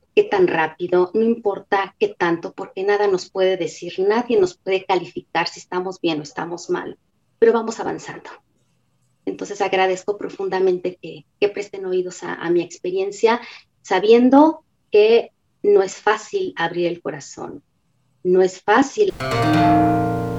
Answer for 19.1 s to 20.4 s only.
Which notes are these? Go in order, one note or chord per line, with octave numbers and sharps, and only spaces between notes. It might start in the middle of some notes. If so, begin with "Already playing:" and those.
C3
A#2
D#3
F2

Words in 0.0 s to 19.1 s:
qué tan rápido, no importa qué tanto, porque nada nos puede decir, nadie nos puede calificar si estamos bien o estamos mal, pero vamos avanzando. Entonces agradezco profundamente que, que presten oídos a, a, mi experiencia, sabiendo que no es fácil abrir el corazón, no es fácil